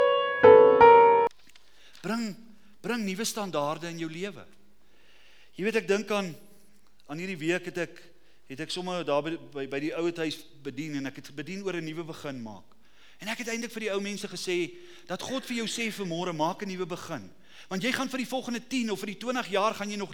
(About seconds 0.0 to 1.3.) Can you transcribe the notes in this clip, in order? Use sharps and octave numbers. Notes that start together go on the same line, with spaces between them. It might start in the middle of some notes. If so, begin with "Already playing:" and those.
Already playing: B4 C#5
A4 B4
A#4